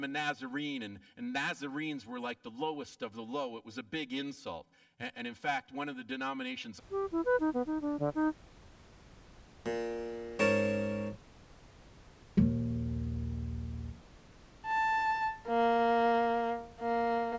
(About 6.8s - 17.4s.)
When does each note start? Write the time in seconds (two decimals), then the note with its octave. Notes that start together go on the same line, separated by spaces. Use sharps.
6.91 G4
7.12 E4
7.25 B4
7.40 D#4
7.54 B3
7.67 D#4
7.81 D4
8.00 D3
8.15 D#4
9.66 A#2
10.39 G#2 C#4 A#4 A5 C#6
12.37 A#1 D#2
14.67 A5
15.48 A#3
16.81 A#3